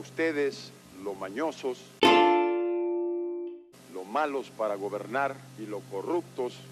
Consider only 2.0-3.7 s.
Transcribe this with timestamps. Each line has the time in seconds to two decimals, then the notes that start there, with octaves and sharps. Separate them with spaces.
2.03 D4 F4 A4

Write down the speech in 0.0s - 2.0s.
ustedes, lo mañosos,